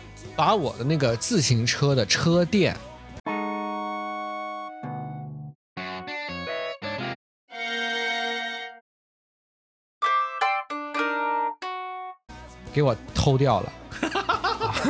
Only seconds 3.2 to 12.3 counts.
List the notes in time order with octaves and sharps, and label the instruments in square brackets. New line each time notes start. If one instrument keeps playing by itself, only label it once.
[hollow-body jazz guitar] G#3 A4 [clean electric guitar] D#4 [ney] F#5 [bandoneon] C#6
[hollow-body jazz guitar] D2 B2
[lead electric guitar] F#2 [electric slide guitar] F#4
[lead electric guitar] D4
[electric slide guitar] F2 [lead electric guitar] C#5
[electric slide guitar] B4 D#5 E5
[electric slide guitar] G#2 C#5 D5 [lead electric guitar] D4
[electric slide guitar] C3 F4 G4 [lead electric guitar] G#3 A#3
[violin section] A#3 F5 F#5 G6 A#6 C#7
[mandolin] C5 E5 D6
D5 G5 C6 E6
D4
D4 D#4 A#4
F#4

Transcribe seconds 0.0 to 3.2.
把我的那个自行车的车垫